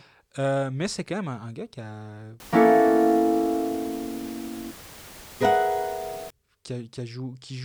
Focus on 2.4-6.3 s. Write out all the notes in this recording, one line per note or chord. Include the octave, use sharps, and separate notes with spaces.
A#3 B3 C#4 E4 A4
G#4 A#4 B4 D#5 E5 F#5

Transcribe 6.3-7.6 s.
qui, a- joue,